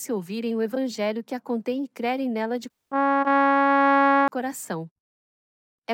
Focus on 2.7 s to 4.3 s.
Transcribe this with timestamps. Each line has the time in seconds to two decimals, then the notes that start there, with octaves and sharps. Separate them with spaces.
2.92 C#4
3.25 C#4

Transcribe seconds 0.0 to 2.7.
se ouvirem o Evangelho que a contém e crerem nela de